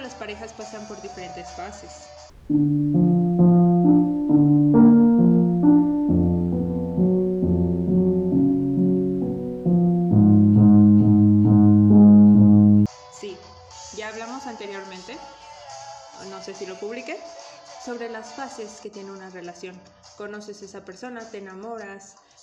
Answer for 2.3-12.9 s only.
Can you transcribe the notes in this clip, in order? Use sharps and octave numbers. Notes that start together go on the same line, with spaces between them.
D3
F3
F3
D4
D3
A#3
F3
D4
F2
B3
F#3
F2
F#3
C#3
F#3
B3
F3
G#2
G#2
G#2
G#2
G#3
G#2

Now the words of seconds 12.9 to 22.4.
Sí, ya hablamos anteriormente, no sé si lo publiqué, sobre las fases que tiene una relación. Conoces a esa persona, te enamoras,